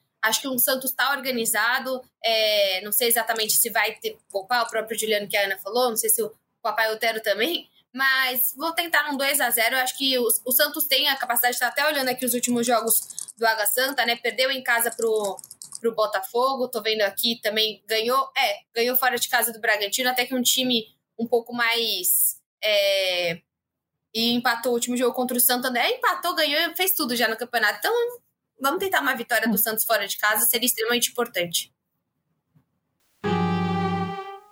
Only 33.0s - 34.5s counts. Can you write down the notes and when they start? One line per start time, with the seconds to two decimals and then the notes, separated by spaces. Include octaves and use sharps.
33.24 G2 F3 F#3 G4 G#4